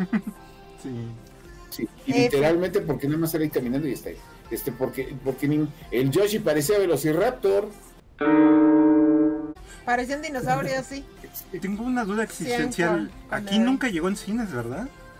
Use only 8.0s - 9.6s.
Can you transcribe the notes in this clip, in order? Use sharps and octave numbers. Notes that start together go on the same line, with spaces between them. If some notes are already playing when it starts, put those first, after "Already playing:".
D3 D#3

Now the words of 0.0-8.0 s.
Sí. Sí, y F. literalmente porque nada más sale ahí caminando y está ahí. Este, porque, porque ni- el Yoshi parecía Velociraptor.